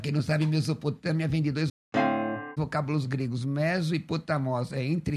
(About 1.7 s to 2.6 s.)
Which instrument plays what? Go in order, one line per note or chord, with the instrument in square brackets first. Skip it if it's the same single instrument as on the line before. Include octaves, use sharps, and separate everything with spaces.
[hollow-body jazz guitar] A2 F5 [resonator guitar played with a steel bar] D3 C4 G#5